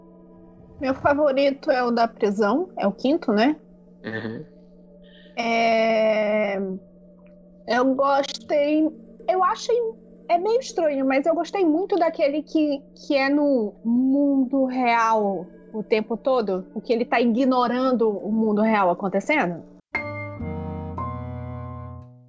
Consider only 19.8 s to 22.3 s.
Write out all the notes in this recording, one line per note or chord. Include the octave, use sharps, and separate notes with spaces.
G#2 D4 C7
F2 D#3 F#3 A#3 C4
B2 C6